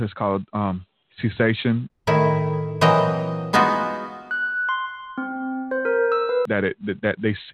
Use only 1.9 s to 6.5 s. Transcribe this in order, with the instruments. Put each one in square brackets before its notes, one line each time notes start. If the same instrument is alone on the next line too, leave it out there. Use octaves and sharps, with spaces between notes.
[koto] A2 D#3 E4
A#2 E3 F#3 C4 D#5 A#5
G#3 B3 D#4 F4 F#4
[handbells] F#6
C6
C4
C5
A#4
E6
B4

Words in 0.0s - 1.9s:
It's called um, cessation.